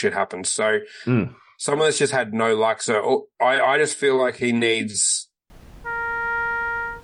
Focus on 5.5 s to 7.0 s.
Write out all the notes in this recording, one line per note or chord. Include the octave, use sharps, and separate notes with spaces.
A#4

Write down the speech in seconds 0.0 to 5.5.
shit happened. So Mm. some of us just had no luck. So oh, I, I just feel like he needs